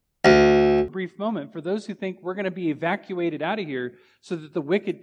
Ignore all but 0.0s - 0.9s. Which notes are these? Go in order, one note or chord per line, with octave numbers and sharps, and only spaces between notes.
D2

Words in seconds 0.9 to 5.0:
brief moment for those who think we're going to be evacuated out of here so that the wicked